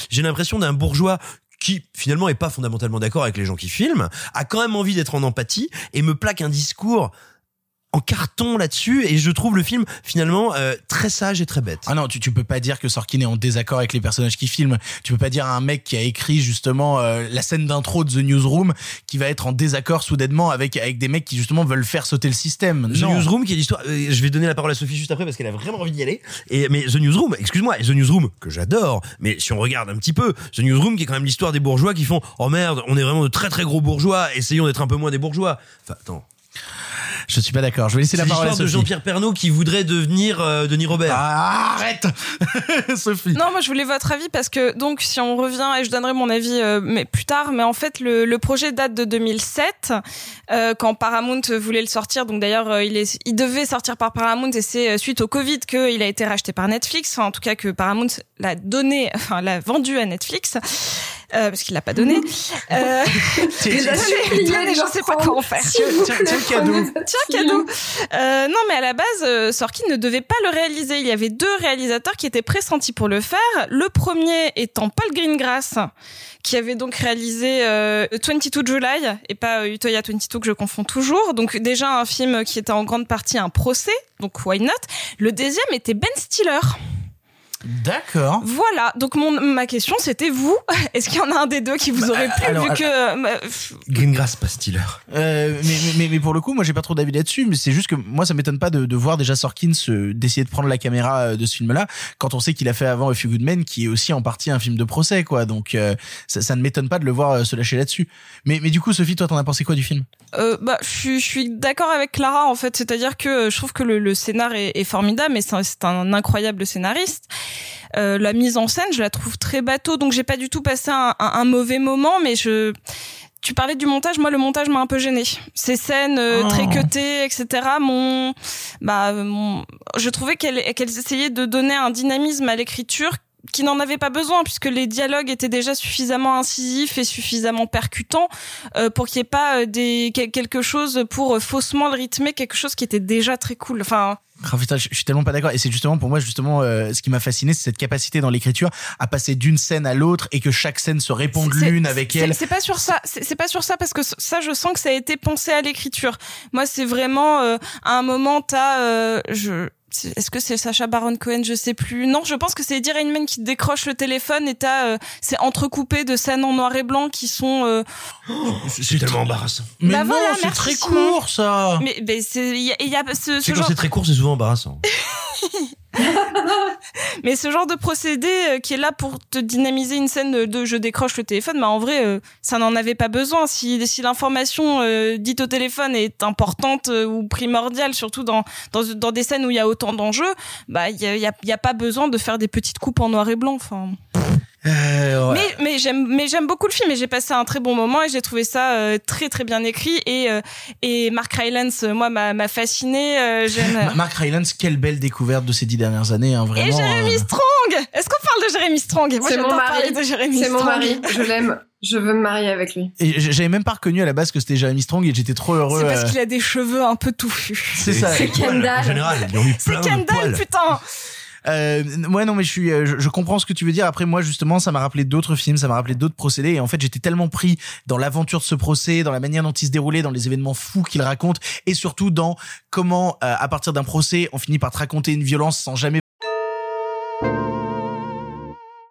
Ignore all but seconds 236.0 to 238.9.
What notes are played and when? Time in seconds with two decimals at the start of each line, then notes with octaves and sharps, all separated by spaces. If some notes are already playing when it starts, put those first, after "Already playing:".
236.22 A4 A#4 E5 D#6
237.21 D2 A#2 C5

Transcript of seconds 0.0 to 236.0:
J'ai l'impression d'un bourgeois qui finalement est pas fondamentalement d'accord avec les gens qui filment, a quand même envie d'être en empathie et me plaque un discours en carton là-dessus et je trouve le film finalement euh, très sage et très bête. Ah non, tu, tu peux pas dire que Sorkin est en désaccord avec les personnages qui filment. Tu peux pas dire à un mec qui a écrit justement euh, la scène d'intro de The Newsroom qui va être en désaccord soudainement avec avec des mecs qui justement veulent faire sauter le système. The non. Newsroom qui est l'histoire euh, je vais donner la parole à Sophie juste après parce qu'elle a vraiment envie d'y aller et mais The Newsroom excuse-moi The Newsroom que j'adore mais si on regarde un petit peu The Newsroom qui est quand même l'histoire des bourgeois qui font oh merde on est vraiment de très très gros bourgeois essayons d'être un peu moins des bourgeois enfin attends Je suis pas d'accord. Je vais laisser la parole à l'histoire de Sophie. Jean-Pierre Pernaud qui voudrait devenir euh, Denis Robert Ah, arrête Sophie. Non, moi je voulais votre avis parce que donc si on revient et je donnerai mon avis euh, mais plus tard, mais en fait le, le projet date de 2007 euh, quand Paramount voulait le sortir. Donc d'ailleurs euh, il est il devait sortir par Paramount et c'est euh, suite au Covid qu'il a été racheté par Netflix. Enfin, en tout cas que Paramount l'a donné, enfin l'a vendu à Netflix. Euh, parce qu'il l'a pas donné. Euh, je sais pas comment faire. Tiens, tiens, tiens le cadeau. Tiens, cadeau. Euh, non, mais à la base, euh, Sorkin ne devait pas le réaliser. Il y avait deux réalisateurs qui étaient pressentis pour le faire. Le premier étant Paul Greengrass, qui avait donc réalisé euh, 22 July et pas euh, Utoya 22 que je confonds toujours. Donc déjà un film qui était en grande partie un procès, donc why not? Le deuxième était Ben Stiller. D'accord. Voilà. Donc mon ma question c'était vous. Est-ce qu'il y en a un des deux qui vous aurait plu alors, vu que euh, bah, Greengrass pas Euh, mais, mais, mais pour le coup, moi j'ai pas trop d'avis là-dessus, mais c'est juste que moi ça m'étonne pas de, de voir déjà Sorkin se d'essayer de prendre la caméra euh, de ce film-là quand on sait qu'il a fait avant A Few Good Men, qui est aussi en partie un film de procès, quoi. Donc euh, ça, ça ne m'étonne pas de le voir euh, se lâcher là-dessus. Mais, mais du coup, Sophie, toi, t'en as pensé quoi du film? Euh, bah, je suis, je suis d'accord avec Clara en fait, c'est-à-dire que je trouve que le, le scénar est, est formidable, mais c'est un, c'est un incroyable scénariste. Euh, la mise en scène, je la trouve très bateau, donc j'ai pas du tout passé un, un, un mauvais moment, mais je tu parlais du montage, moi le montage m'a un peu gêné. Ces scènes euh, Oh. très cutées, etc. Mon, bah, mon, je trouvais qu'elles qu'elles essayaient de donner un dynamisme à l'écriture qui n'en avait pas besoin puisque les dialogues étaient déjà suffisamment incisifs et suffisamment percutants euh, pour qu'il n'y ait pas euh, des quel- quelque chose pour euh, faussement le rythmer quelque chose qui était déjà très cool. Enfin, Ah, putain, je, je suis tellement pas d'accord. Et c'est justement pour moi justement euh, ce qui m'a fasciné, c'est cette capacité dans l'écriture à passer d'une scène à l'autre et que chaque scène se réponde l'une avec elle. C'est pas sur ça. C'est c'est pas sur ça parce que ça, je sens que ça a été pensé à l'écriture. Moi, c'est vraiment euh, à un moment, t'as, euh, je. Est-ce que c'est Sacha Baron Cohen? Je sais plus. Non, je pense que c'est Eddie Rainman qui décroche le téléphone et t'as, euh, c'est entrecoupé de scènes en noir et blanc qui sont. euh, c'est tellement embarrassant Mais Bah non, voilà, c'est très court ça. Mais, mais c'est, il y a, il y a ce, ce c'est quand genre. c'est très court c'est souvent embarrassant Mais ce genre de procédé euh, qui est là pour te dynamiser une scène de, je décroche le téléphone, bah en vrai, euh, ça n'en avait pas besoin. Si, si l'information euh, dite au téléphone est importante ou primordiale, surtout dans, dans, dans des scènes où il y a autant d'enjeux, bah il y a, y a pas besoin de faire des petites coupes en noir et blanc. Enfin. Euh, ouais. Mais mais j'aime mais j'aime beaucoup le film et j'ai passé un très bon moment et j'ai trouvé ça euh, très très bien écrit et euh, et Mark Rylance euh, moi m'a m'a fasciné. euh, j'aime. Ma- Mark Rylance, quelle belle découverte de ces dix dernières années, hein, vraiment. Et Jérémy euh, Strong Est-ce qu'on parle de Jérémy Strong? Moi, C'est mon j'adore mari. parler de Jérémy C'est mon mari. Je l'aime. Je veux me marier avec lui. Et j'avais même pas reconnu à la base que c'était Jeremy Strong et j'étais trop heureux. C'est parce euh, qu'il a des cheveux un peu touffus. C'est ça. C'est Kendall. En général, mis C'est plein de Kendall, poils. putain Euh, ouais non mais je suis euh, je, je comprends ce que tu veux dire. Après moi justement ça m'a rappelé d'autres films ça m'a rappelé d'autres procédés. Et en fait j'étais tellement pris dans l'aventure de ce procès dans la manière dont il se déroulait dans les événements fous qu'il raconte et surtout dans comment euh, à partir d'un procès on finit par te raconter une violence sans jamais